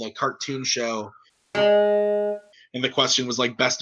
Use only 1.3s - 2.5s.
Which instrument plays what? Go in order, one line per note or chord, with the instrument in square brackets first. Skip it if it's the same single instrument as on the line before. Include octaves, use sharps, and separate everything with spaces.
[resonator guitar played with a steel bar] G#3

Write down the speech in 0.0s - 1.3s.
the cartoon show,